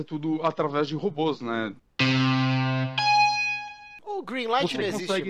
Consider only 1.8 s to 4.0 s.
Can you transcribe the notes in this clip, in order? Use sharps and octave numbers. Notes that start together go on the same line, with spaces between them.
C3
G#5